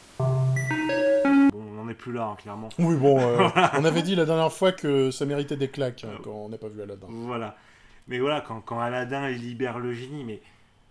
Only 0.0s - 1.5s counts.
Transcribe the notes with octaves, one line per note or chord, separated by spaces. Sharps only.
C3
B6
D#4
C#5
C#4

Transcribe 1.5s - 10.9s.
Bon, on n'en est plus là, hein, clairement. Oui, bon, euh, on avait dit la dernière fois que ça méritait des claques hein, quand on n'a pas vu Aladdin. Voilà. Mais voilà, quand, quand Aladdin libère le génie, mais